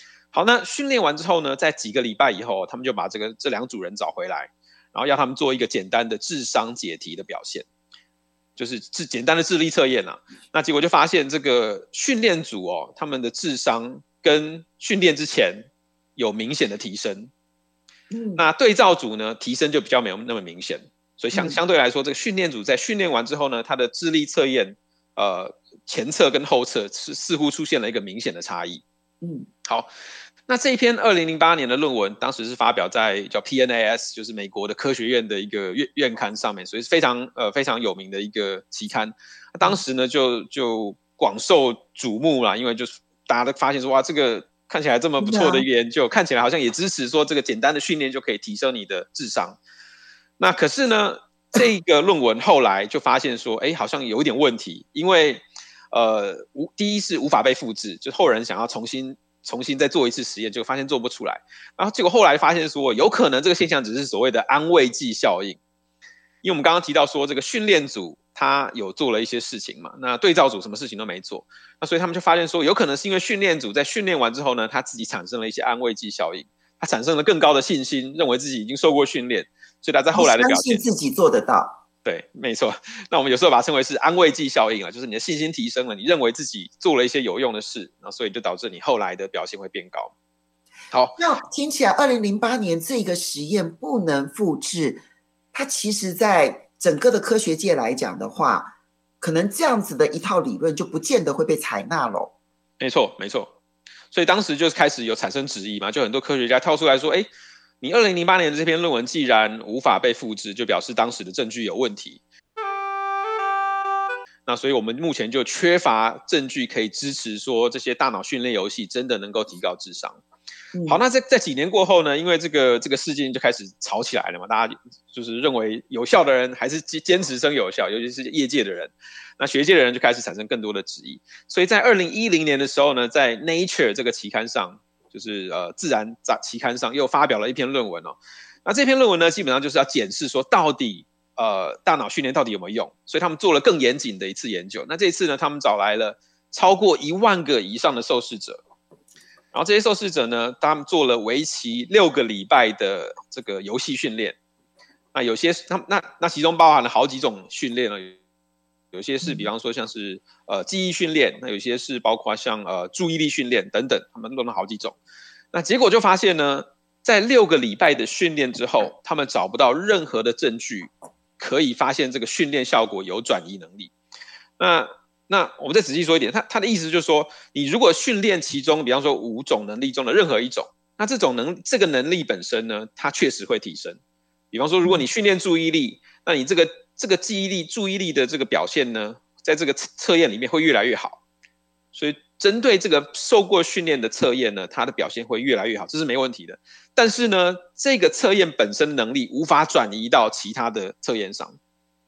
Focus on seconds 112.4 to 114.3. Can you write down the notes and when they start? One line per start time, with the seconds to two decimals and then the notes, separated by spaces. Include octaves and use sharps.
112.57 A4
112.63 G4
113.24 A4
113.39 G4
113.84 G4
114.09 B4